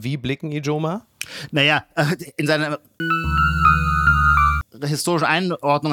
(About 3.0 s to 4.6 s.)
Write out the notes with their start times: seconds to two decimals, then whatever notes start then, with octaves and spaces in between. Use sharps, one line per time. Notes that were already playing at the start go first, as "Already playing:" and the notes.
Already playing: E3 F#6
3.10 E6
3.24 D2
3.38 F6
3.65 D2 D#6
4.07 D2 F6
4.37 D6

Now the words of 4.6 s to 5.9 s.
historischen Einordnung